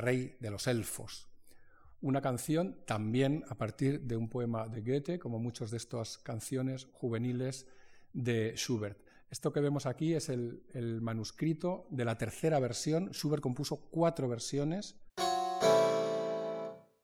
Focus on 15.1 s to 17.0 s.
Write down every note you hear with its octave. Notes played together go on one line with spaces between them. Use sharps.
F#3 F4 C#5 F#5
C3 E3 G3 A3 C#4 E4